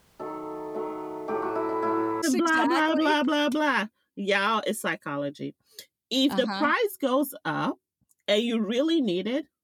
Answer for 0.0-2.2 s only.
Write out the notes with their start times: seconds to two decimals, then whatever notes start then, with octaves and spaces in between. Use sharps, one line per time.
0.19 D#3 F#3 A3 A4
0.74 D#3 F#3 A3
1.28 A2 F#3 A3 G4
1.42 F#4
1.55 E4
1.69 E4
1.82 A2 F#3 A3 E4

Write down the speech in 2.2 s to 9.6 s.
And blah, exactly. blah, blah, blah, blah. Y'all, it's psychology. If uh-huh. the price goes up and you really need it,